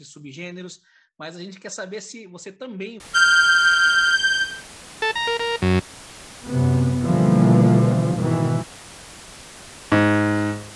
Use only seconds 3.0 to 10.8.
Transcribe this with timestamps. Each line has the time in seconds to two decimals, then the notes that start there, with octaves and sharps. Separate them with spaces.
3.14 F6 G6
5.02 A4
5.16 A#5
5.27 A#4
5.40 A#4
5.62 F#2
6.48 F#2 C3 B3
7.04 B2 D3 E3 F3 G3 A#3
8.16 G#2 B2 D#3 E3
9.92 G#2